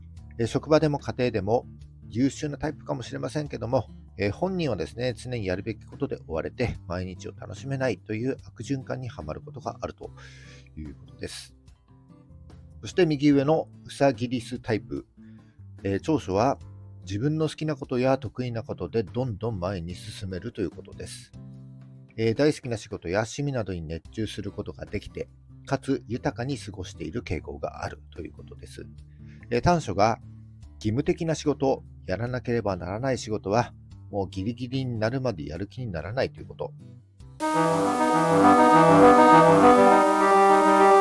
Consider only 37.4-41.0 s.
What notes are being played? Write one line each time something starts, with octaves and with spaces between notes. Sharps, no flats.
D#4
E3
G2
B3
D#4
E3
G2
B3
D#4
E3
G2
B3
D#4
E3
G2
B3
G3
D#4
G3
G4
G3
D#4
G3
G4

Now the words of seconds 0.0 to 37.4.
職場でも家庭でも優秀なタイプかもしれませんけども、え、本人はですね、常にやるべきことで追われて、毎日を楽しめないという悪循環にはまることがあるということです。そして右上のうさぎリスタイプ、えー、長所は自分の好きなことや得意なことでどんどん前に進めるということです。えー、大好きな仕事や趣味などに熱中することができて、かつ豊かに過ごしている傾向があるということです。えー、短所が義務的な仕事、やらなければならない仕事は、もうギリギリになるまでやる気にならないということ。